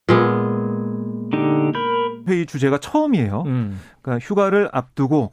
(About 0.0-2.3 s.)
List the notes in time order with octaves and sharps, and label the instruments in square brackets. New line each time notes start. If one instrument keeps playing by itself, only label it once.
[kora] A#2 G#3 B3
[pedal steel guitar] D3 D#4 G4
A#4 B5 G6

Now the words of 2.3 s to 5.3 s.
회의 주제가 처음이에요. 음. 그러니까 휴가를 앞두고